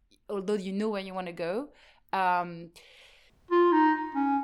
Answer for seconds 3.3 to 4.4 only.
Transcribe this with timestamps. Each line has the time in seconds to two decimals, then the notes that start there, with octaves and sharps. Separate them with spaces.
3.51 F4
3.72 D#4
4.15 C#4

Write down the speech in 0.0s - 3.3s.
although you know where you want to go. Um,